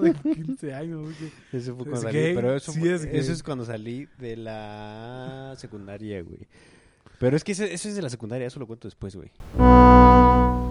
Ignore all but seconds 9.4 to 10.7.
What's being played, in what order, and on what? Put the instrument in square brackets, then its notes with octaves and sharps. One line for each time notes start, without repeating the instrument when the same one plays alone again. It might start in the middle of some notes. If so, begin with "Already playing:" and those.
[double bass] B1 B3